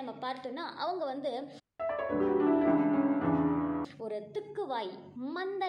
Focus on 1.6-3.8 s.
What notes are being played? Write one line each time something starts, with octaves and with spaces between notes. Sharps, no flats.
E5
D5
C#5
D2 D3 F#3 B4
G4
F#4
D4
E4
E4
C#2 C#3 E3 D4
C#4
E2 C#3 E3 D4